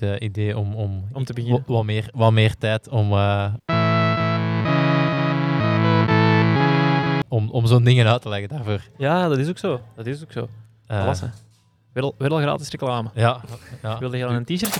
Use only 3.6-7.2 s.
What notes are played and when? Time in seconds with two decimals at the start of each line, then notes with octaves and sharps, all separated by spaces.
3.69 A2 E3 E5
4.17 A2 E3
4.65 C#3 E3 D#5
5.12 C#3
5.17 E3
5.60 A2 E3 D#5
5.84 B4
6.08 A2 E3 A4
6.56 C#3 E3 G#4
7.03 C#3 E3